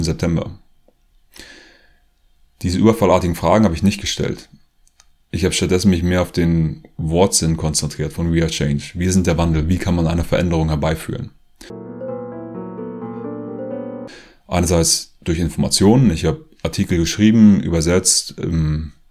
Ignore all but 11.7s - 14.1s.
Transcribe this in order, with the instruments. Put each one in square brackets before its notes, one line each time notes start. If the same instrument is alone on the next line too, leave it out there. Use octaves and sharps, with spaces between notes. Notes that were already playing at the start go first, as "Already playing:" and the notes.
Already playing: [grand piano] A#2 F#3 E4 [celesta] A4 A#4
[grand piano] B3
[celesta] C5
[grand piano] A#2 [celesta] B4
[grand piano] E4
[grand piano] F#3 [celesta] A#4
[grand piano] B3 [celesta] A4
[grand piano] A#2 [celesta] A4
[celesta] A#4
[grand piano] D4 [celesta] A4
[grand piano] G3 [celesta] A#4
[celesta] C5
[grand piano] B3 [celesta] C#5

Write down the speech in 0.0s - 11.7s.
September. Diese überfallartigen Fragen habe ich nicht gestellt. Ich habe stattdessen mich mehr auf den Wortsinn konzentriert von We Are Change. Wie sind der Wandel? Wie kann man eine Veränderung herbeiführen?